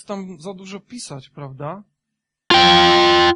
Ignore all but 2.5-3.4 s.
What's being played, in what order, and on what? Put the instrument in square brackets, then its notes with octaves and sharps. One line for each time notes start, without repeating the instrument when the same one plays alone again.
[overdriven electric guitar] F4 G5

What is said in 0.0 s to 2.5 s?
tam za dużo pisać, prawda?